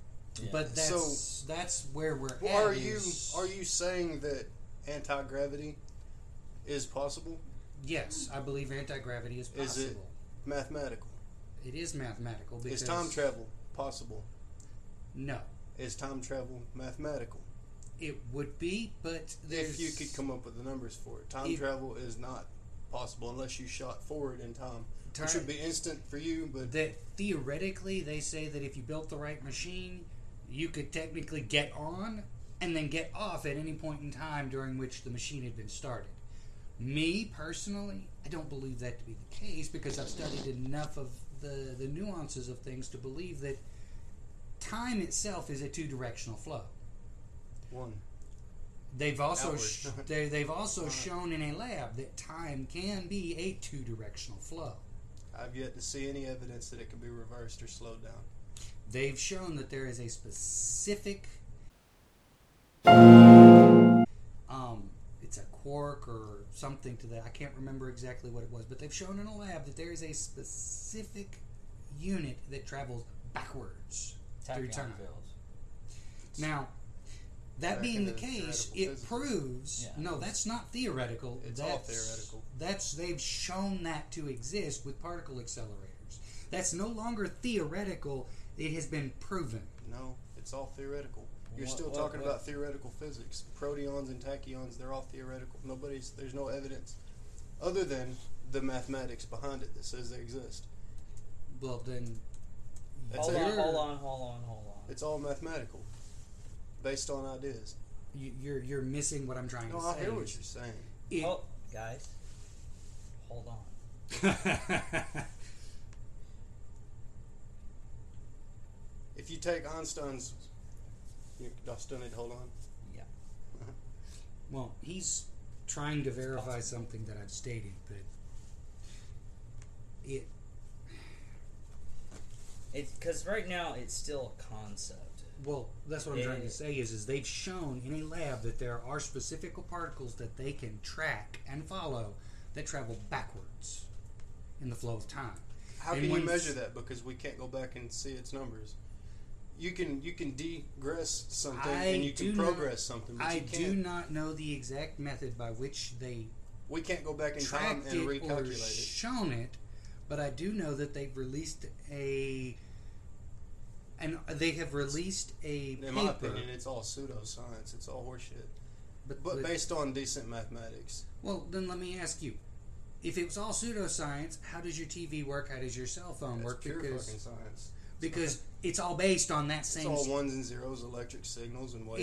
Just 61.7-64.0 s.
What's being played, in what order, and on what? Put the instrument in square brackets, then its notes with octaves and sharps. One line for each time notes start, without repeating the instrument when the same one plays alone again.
[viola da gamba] A#2 [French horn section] E3 F3 G#3 [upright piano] F5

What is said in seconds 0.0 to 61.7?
Yeah. But that's that's where we're Well, at. are you is- are you saying that anti gravity is possible? Yes, I believe anti gravity is possible. Is it- Mathematical. it is mathematical because Is time travel possible? No, Is time travel mathematical? it would be, but If you could come up with the numbers for it, time If- travel is not possible unless you shot forward in time, Time- which would be instant for you. But that theoretically they say that if you built the right machine, you could technically get on and then get off at any point in time during which the machine had been started. Me personally, I don't believe that to be the case because I've studied enough of the, the nuances of things to believe that time itself is a two directional flow. one, They've also sh- they, they've also shown in a lab that time can be a two directional flow. I've yet to see any evidence that it can be reversed or slowed down. They've shown that there is a specific